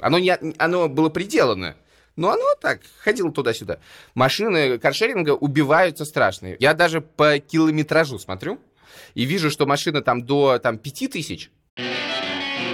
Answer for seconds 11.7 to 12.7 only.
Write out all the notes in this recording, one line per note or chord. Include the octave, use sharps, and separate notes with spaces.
B2 C4
B3 D4
G4 E5
F#2 D4
C#4
B2 F3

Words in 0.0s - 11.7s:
Оно, не, оно было приделано. Но оно так, ходило туда-сюда. Машины каршеринга убиваются страшные. Я даже по километражу смотрю и вижу, что машина там до там, 5 тысяч,